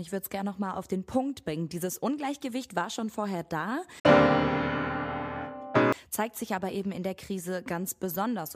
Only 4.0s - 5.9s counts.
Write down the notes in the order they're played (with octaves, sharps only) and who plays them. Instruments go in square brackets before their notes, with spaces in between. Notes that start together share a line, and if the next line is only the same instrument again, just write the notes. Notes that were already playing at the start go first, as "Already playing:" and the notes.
[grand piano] E1 D#2 D3 G3 A#3 [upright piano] C4 D4
[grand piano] B2 G#3 [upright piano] C#4 D#4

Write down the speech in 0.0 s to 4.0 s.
Ich würde es gerne noch mal auf den Punkt bringen. Dieses Ungleichgewicht war schon vorher da,